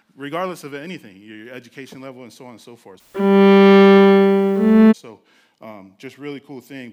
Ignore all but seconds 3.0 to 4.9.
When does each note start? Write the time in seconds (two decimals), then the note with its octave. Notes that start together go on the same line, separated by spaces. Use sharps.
3.20 G3
4.60 A3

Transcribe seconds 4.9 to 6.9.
So, um, just really cool thing.